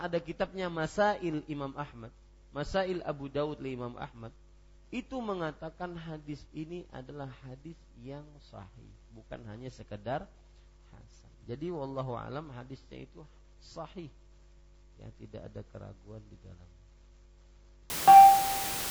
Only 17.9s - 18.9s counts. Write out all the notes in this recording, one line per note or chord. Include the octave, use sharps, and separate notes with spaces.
G5